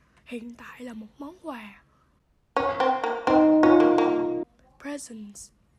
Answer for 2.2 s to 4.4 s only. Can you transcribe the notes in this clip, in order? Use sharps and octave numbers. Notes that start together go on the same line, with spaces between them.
C#4
C4
A#3
C4 D#4
C#4 F4
A#3
A#3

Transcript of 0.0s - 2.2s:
Hiện tại là một món quà.